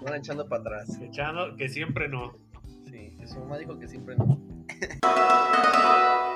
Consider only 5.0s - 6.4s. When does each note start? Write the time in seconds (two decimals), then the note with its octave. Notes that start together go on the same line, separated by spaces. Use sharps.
5.03 F#4 B4 D#5 E5
5.16 E5
5.30 E5
5.53 D#5 F#5
5.63 D#5
5.73 E5
5.83 F#4 B4 D#5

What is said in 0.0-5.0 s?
Van echando para atrás. Echando que siempre no. Sí, su mamá dijo que siempre no.